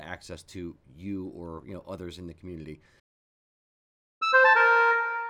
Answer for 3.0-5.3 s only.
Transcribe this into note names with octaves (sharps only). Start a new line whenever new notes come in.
E6
C5
A5
A#4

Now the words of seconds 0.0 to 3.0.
of access to you or, you know, others in the community.